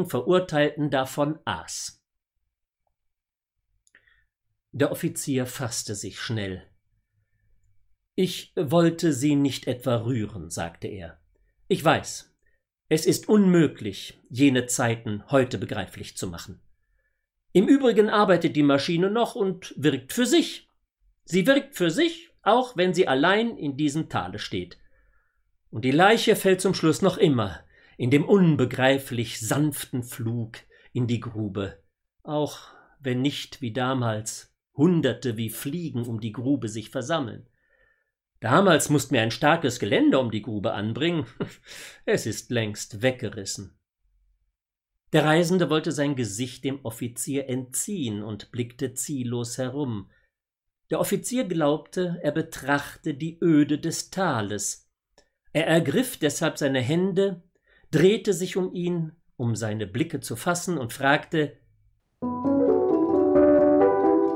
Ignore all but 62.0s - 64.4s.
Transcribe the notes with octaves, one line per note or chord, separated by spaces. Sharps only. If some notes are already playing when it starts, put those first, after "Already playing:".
B3
C#4
B4
F#4 A4
E4 G4
G4
D4 F#4
D4 F#4
D4 F#4
G4 B4
E4 G4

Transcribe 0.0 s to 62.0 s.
Verurteilten davon aß. Der Offizier fasste sich schnell. Ich wollte Sie nicht etwa rühren, sagte er. Ich weiß, es ist unmöglich, jene Zeiten heute begreiflich zu machen. Im Übrigen arbeitet die Maschine noch und wirkt für sich. Sie wirkt für sich, auch wenn sie allein in diesem Tale steht. Und die Leiche fällt zum Schluss noch immer in dem unbegreiflich sanften Flug in die Grube, auch wenn nicht wie damals Hunderte wie Fliegen um die Grube sich versammeln. Damals mussten wir ein starkes Geländer um die Grube anbringen. Es ist längst weggerissen. Der Reisende wollte sein Gesicht dem Offizier entziehen und blickte ziellos herum. Der Offizier glaubte, er betrachte die Öde des Tales. Er ergriff deshalb seine Hände, drehte sich um ihn, um seine Blicke zu fassen, und fragte